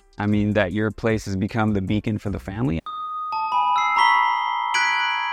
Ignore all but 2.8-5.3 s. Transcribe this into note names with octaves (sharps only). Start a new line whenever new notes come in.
D#6
A5
G#5 B5
E6 C7
A#5 B5 C#6 B6 G7
F#6 G#6 B6 D7 F#7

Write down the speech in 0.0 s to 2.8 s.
I mean, that your place has become the beacon for the family.